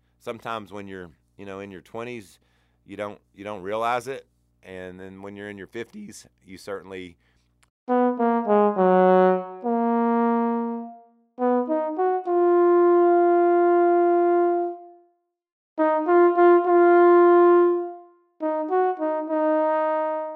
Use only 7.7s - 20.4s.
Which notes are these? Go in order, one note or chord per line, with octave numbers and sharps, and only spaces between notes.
B3
A#3
G#3
F#3
A#3
B3
D#4
F#4
F4
D#4
F4
F4
F4
D#4
F#4
D#4
D#4